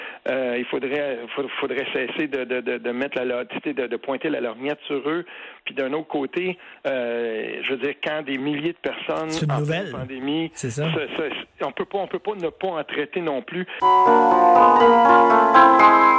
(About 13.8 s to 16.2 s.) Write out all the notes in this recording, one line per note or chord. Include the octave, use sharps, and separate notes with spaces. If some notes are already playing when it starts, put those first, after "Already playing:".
F#3 B5
A#3 D4
F3
G#3 B3
A#3 A#5 B5
C#4 F4
A3
C4 E4
G#3 C6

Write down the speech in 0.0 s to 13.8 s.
Euh, il faudrait, faudrait cesser de, de, de, de mettre la, de, de pointer la lorgnette sur eux. Puis d'un autre côté, euh, je veux dire, quand des milliers de personnes en pandémie, c'est ça. on peut pas, on peut pas ne pas en traiter non plus.